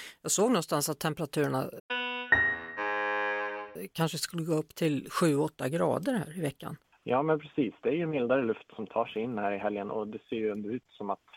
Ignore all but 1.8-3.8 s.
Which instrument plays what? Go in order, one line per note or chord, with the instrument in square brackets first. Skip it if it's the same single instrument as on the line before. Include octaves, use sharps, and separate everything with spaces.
[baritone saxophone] B3
[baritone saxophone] E2 [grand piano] A#6
[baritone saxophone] G#2